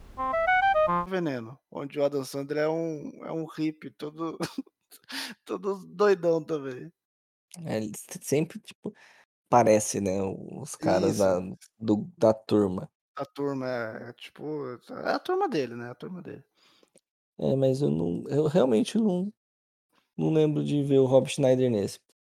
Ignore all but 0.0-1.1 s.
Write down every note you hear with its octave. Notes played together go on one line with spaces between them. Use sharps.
C4
E5
F#5
G5
D#5
F3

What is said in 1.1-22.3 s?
Veneno, onde o Adam Sandler é um é um hippie todo todo doidão também. É, ele se sempre, tipo, parece, né, os caras Isso. da do da turma. A turma, é, tipo, é a turma dele, né, a turma dele. É, mas eu não eu realmente não não lembro de ver o Rob Schneider nesse.